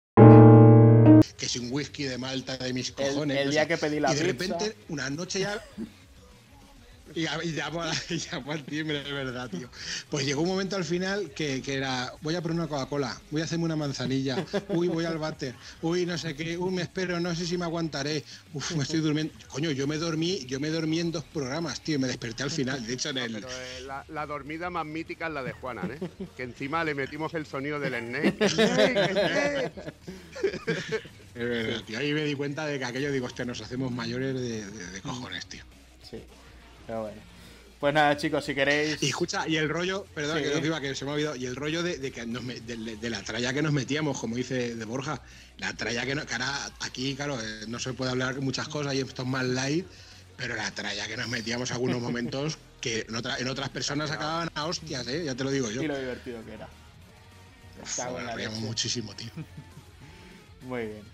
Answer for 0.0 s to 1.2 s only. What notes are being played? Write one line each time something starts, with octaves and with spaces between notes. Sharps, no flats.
A#2 A3 D#4
D#4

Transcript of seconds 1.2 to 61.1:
que si un whisky de Malta de mis cojones. El, día que pedí la Y de repente, una noche ya y, llamó, al timbre, de verdad, tío. Pues llegó un momento al final que, era, voy a poner una Coca-Cola, voy a hacerme una manzanilla, uy, voy al váter, uy, no sé qué, uy, me espero, no sé si me aguantaré, uf, me estoy durmiendo. Coño, yo me dormí, yo me dormí en dos programas, tío, y me desperté al final. De hecho, en el... pero, eh, la, dormida más mítica es la de Juana, ¿eh? Que encima le metimos el sonido del Snake. es verdad, tío. Ahí me di cuenta de que aquello, digo, hostia, nos hacemos mayores de, de cojones, tío. Sí. Pero bueno. Pues nada, chicos, si queréis. Y escucha, y el rollo, perdón, que, iba, que se me ha olvidado, y el rollo de, que de, la tralla que nos metíamos, como dice de Borja, la tralla que, no, que ahora aquí, claro, eh, no se puede hablar muchas cosas y esto es más light, pero la tralla que nos metíamos algunos momentos que en, en otras personas acababan a hostias, ¿eh? ya te lo digo yo. Y lo divertido que era. Nos muchísimo, tío. Muy bien.